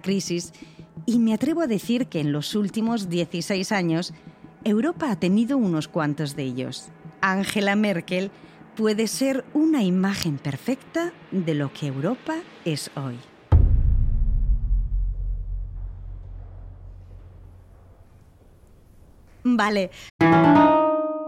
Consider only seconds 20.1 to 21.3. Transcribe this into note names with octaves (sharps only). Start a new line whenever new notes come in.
E3
C#4
D4
D#4